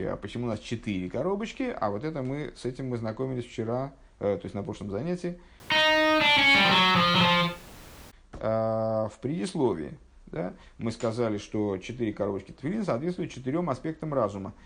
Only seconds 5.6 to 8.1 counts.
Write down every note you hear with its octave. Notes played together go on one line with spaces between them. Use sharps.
D#4
D4
C#4
G3
F3
F#3
F3
F#3
F3